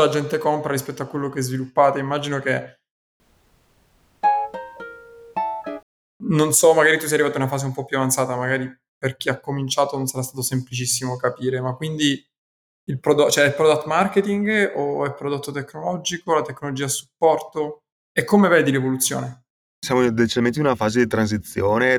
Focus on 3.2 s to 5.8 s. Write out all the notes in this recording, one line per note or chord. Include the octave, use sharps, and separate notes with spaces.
A4 C#5 F#5 G#5
C5 A#5
A#4
E5 F#5 A5
D4 G#4 E5 G#5